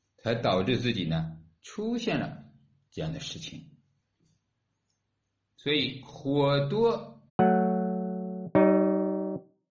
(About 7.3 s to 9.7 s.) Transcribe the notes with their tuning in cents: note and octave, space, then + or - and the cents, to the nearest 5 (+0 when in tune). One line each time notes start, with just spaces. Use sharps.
F#3 +0 A3 +0 F#5 +0
G3 -40 D#4 +0 C#5 +15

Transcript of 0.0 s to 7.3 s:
才导致自己呢出现了这样的事情。所以火多。